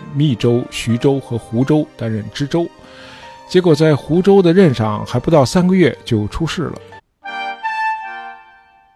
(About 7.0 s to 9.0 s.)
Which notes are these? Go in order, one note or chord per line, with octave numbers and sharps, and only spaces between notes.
G3 A#3 D4 G5
A5
A#3 F4 G5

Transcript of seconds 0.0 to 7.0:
密州、徐州和湖州担任知州。结果在湖州的任上还不到三个月就出事了。